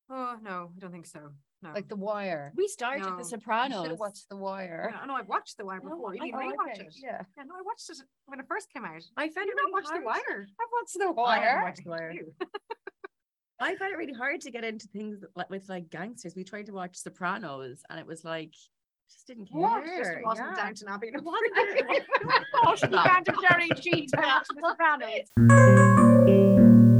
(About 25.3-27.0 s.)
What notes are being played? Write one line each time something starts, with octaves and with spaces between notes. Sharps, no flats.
A#2
C#5
C5
G3
C#5
A#2 D5
G3
A#2